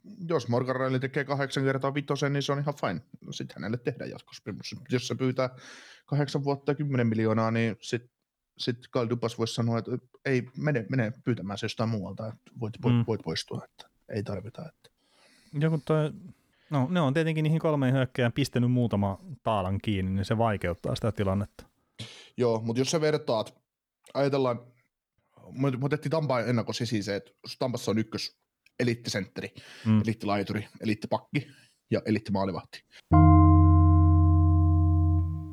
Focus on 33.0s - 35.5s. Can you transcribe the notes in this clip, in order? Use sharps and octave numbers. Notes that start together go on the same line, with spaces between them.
F2 D#3 D#4 F5 C6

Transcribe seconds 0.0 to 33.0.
jos Morgan Riley tekee kahdeksan kertaa vitosen, niin se on ihan fine. No sitten hänelle tehdään jatkosopimus. Jos se pyytää kahdeksan vuotta ja kymmenen miljoonaa, niin sitten sit Kyle Dupas voisi sanoa, että ei, mene, mene pyytämään se jostain muualta, että voit, voit, mm. voit poistua, että ei tarvita. Että. Joku toi, no ne on tietenkin niihin kolmeen hyökkäjään pistänyt muutama taalan kiinni, niin se vaikeuttaa sitä tilannetta. Joo, mutta jos sä vertaat, ajatellaan me, otettiin Tampaan ennakossa esiin se, että Tampassa on ykkös eliittisentteri, mm. eliittilaituri, eliittipakki ja eliittimaalivahti.